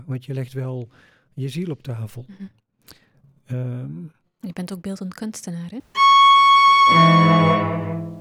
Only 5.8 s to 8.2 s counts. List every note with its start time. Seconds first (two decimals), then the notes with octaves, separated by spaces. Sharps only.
5.97 C#6
6.89 G#2 E3